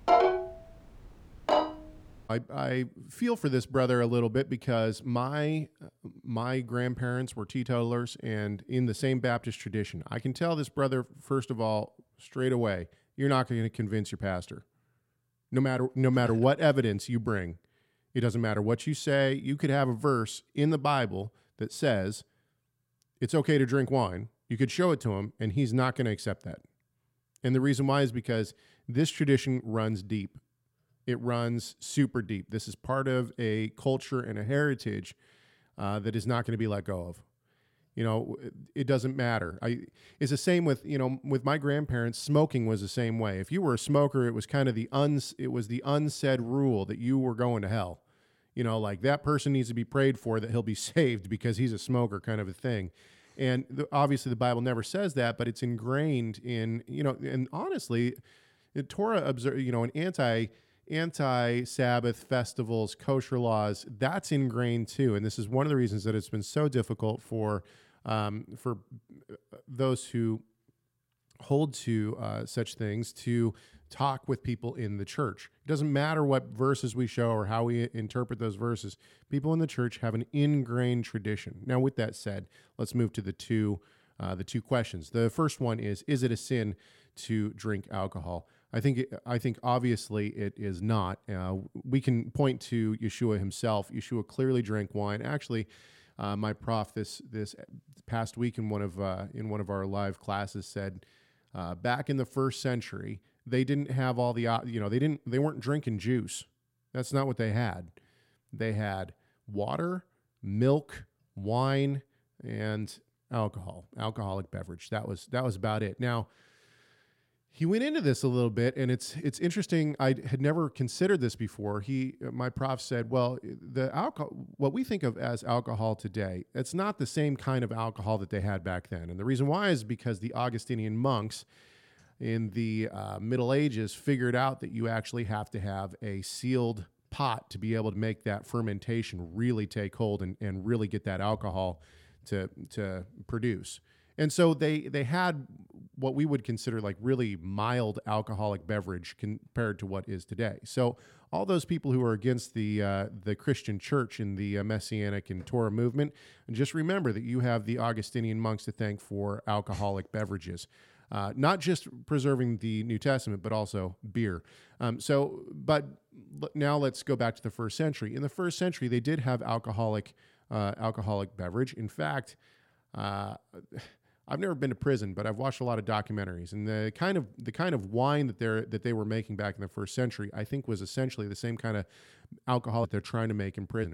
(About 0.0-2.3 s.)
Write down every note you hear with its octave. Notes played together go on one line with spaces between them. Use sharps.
E4 A#4 F5
F#4 E5 G#5
D#4 E5 B5